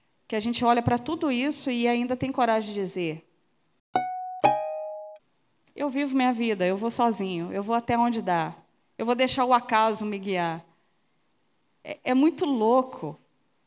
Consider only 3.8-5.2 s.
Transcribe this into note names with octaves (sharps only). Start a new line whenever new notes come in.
F#5
D#5 G5 G#5